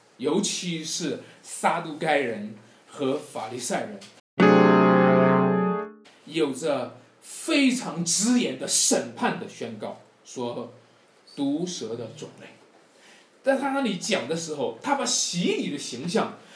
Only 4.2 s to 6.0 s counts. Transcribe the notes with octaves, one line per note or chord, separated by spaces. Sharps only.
C3 F#3 A3 D4 G#4